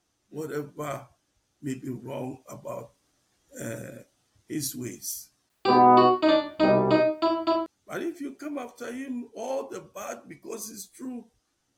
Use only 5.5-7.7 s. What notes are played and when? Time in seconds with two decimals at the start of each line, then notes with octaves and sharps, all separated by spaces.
5.65 B2 G#3 B3 D#4 G4
5.97 F#4
6.23 D#4
6.29 D4
6.60 C2 B2 G3 D#4
6.91 D#4
7.22 E4
7.47 E4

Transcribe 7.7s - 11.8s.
But if you come after him all the bad because it's true,